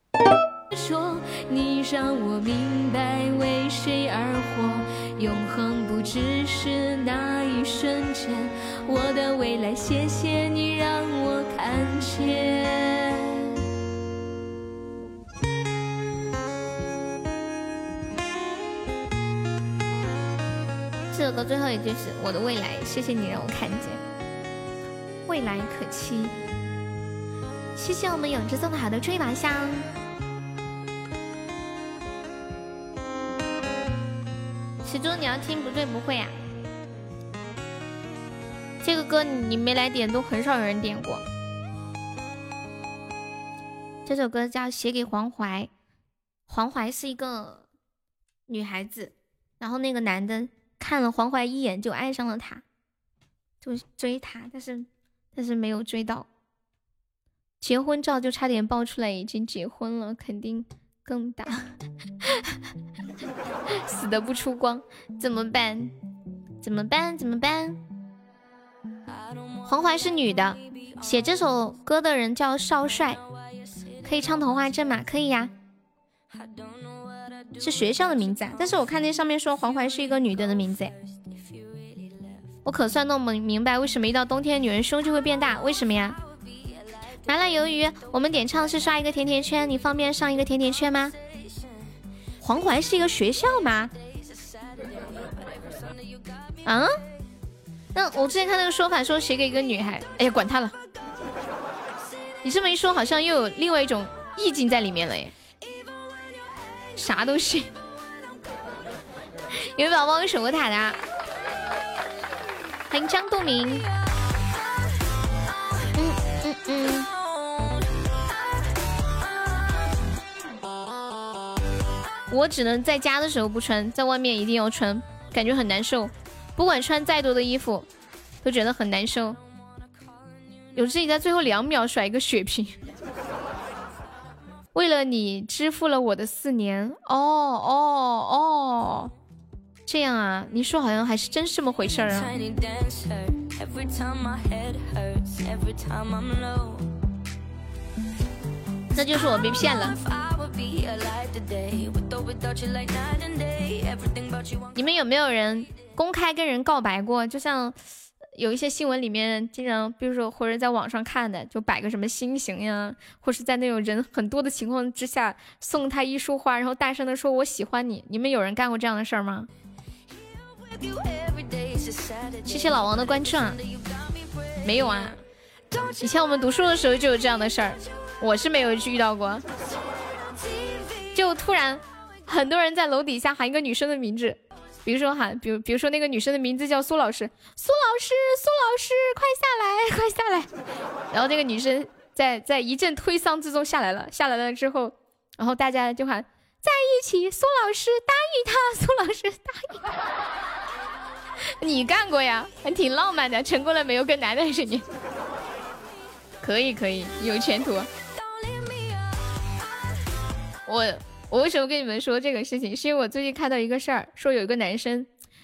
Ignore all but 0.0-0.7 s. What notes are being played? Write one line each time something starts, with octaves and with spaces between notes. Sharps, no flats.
A5
A#4
G4
E5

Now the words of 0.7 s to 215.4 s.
着，你让我明白为谁而活。永恒不只是那一瞬间，我的未来，谢谢你让我看见。这首歌最后一句是我的未来，谢谢你让我看见未来可期。谢谢我们永志送的好的追马香。喜猪，你要听不对不会啊？这个歌你没来点，都很少有人点过。这首歌叫《写给黄淮》，黄淮是一个女孩子，然后那个男的看了黄淮一眼就爱上了她，就追她，但是但是没有追到。结婚照就差点爆出来，已经结婚了，肯定更大。死的不出光，怎么办？怎么办？怎么办？黄淮是女的，写这首歌的人叫少帅，可以唱童话镇吗？可以呀，是学校的名字。但是我看那上面说黄淮是一个女的的名字，我可算弄明明白为什么一到冬天女人胸就会变大，为什么呀？麻辣鱿鱼，我们点唱是刷一个甜甜圈，你方便上一个甜甜圈吗？黄淮是一个学校吗？啊？那我之前看那个说法说写给一个女孩，哎呀，管他了。你这么一说，好像又有另外一种意境在里面了耶。啥东西？有宝宝守过塔的，欢迎张度明。嗯嗯嗯。我只能在家的时候不穿，在外面一定要穿，感觉很难受。不管穿再多的衣服，都觉得很难受。有志你在最后两秒甩一个血瓶，为了你支付了我的四年。哦哦哦，这样啊？你说好像还是真是这么回事啊？那就是我被骗了。你们有没有人公开跟人告白过？就像有一些新闻里面经常，比如说或者在网上看的，就摆个什么心形呀，或是在那种人很多的情况之下送他一束花，然后大声的说我喜欢你。你们有人干过这样的事儿吗？谢谢老王的关注！没有啊，以前我们读书的时候就有这样的事儿，我是没有遇到过。就突然，很多人在楼底下喊一个女生的名字，比如说喊，比如比如说那个女生的名字叫苏老师，苏老师，苏老师，快下来，快下来。然后那个女生在在一阵推搡之中下来了，下来了之后，然后大家就喊在一起，苏老师答应他，苏老师答应。你干过呀？还挺浪漫的，成功了没有？跟男的是你？可以可以，有前途。我我为什么跟你们说这个事情？是因为我最近看到一个事儿，说有一个男生